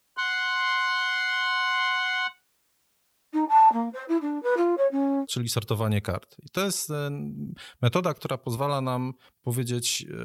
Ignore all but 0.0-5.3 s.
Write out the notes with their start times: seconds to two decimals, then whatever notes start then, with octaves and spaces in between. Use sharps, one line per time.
0.17 F#5 C6
3.32 D#4
3.48 A5
3.72 A#3
3.93 C5
4.08 E4
4.21 D4
4.42 B4
4.57 F4
4.77 C#5
4.91 C#4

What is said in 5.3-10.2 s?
czyli sortowanie kart. I to jest metoda, która pozwala nam powiedzieć